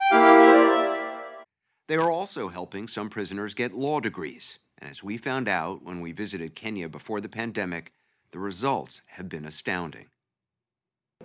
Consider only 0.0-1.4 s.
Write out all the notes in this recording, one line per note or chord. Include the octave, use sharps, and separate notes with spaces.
G5
A#3 E4 G4 F5
F5
E5
C5
D5
E5